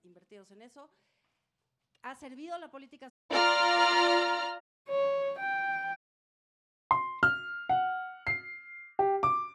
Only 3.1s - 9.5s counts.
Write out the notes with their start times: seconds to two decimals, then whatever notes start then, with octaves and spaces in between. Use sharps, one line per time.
3.30 F4 D5 A#5 F6
4.89 C#5
5.38 G5
6.91 C6
7.23 F6
7.69 F#5
8.27 C7
8.99 G4
9.23 D6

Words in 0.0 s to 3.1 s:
invertidos en eso. ¿Ha servido la política